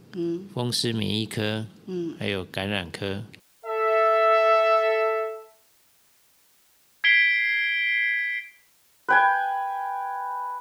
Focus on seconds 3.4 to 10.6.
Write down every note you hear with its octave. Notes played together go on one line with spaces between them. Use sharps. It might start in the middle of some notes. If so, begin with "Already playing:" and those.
A4 E5
G#6 B6 C7 D7 G7
B4 G5 G#5